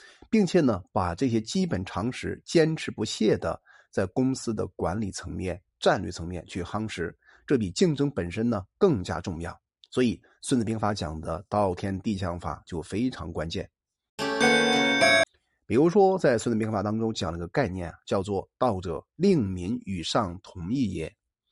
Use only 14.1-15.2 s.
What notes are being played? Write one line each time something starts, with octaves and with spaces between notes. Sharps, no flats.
A3 C#4 G4
D#3 A#3 C#4 F4 B4 F#5 G6 C#7
C#3 A#4
G2 C#5 E5 F5 G#6 C#7 D7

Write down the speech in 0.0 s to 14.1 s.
并且呢，把这些基本常识坚持不懈的在公司的管理层面、战略层面去夯实。这比竞争本身呢更加重要，所以《孙子兵法》讲的道天地将法就非常关键。